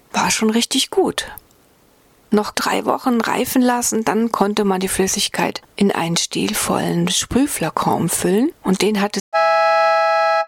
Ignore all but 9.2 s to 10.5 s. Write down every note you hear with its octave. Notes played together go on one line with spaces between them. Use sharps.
E5 G#5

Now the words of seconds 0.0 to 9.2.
war schon richtig gut noch drei Wochen reifen lassen, dann konnte man die Flüssigkeit in einen stilvollen Sprühflakon füllen und den hatte